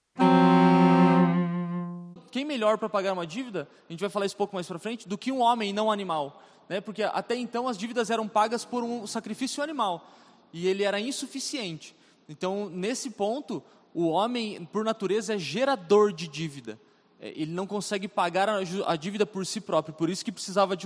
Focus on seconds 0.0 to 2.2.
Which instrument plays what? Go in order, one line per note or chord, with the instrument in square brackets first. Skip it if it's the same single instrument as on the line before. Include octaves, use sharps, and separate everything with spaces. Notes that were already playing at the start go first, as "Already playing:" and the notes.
[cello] F3 [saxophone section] F#3 C4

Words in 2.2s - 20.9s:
quem melhor para pagar uma dívida? A gente vai falar isso pouco mais para frente do que um homem, e não um animal, né? Porque até então as dívidas eram pagas por um sacrifício animal e ele era insuficiente. Então nesse ponto o homem por natureza é gerador de dívida. É, ele não consegue pagar a dívida por si próprio, por isso que precisava de